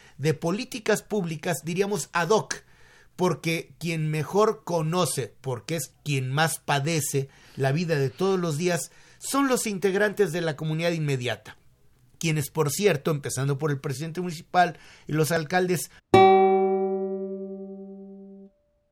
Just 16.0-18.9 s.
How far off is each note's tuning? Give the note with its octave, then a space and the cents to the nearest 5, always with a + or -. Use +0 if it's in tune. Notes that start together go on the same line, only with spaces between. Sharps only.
G3 +0 G4 -45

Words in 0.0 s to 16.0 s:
de políticas públicas, diríamos ad hoc, porque quien mejor conoce, porque es quien más padece la vida de todos los días, son los integrantes de la comunidad inmediata quienes por cierto, empezando por el presidente municipal y los alcaldes,